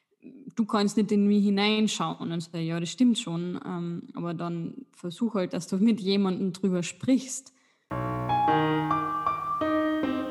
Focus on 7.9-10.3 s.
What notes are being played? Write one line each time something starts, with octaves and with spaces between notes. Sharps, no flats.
B1
G#5
D#3
D6
D6
D#4
C4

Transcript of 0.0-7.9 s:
du kannst nicht in mich hineinschauen. Und so, ja, das stimmt schon. Ähm, aber dann versuch halt, dass du mit jemandem drüber sprichst.